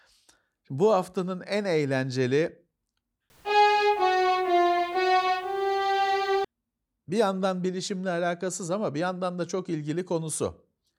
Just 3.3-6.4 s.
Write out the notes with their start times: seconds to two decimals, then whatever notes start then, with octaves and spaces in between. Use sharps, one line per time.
3.48 G#4
3.97 F#4
4.46 F4
4.96 F#4
5.45 G4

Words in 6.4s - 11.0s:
bir yandan bilişimle alakasız ama bir yandan da çok ilgili konusu.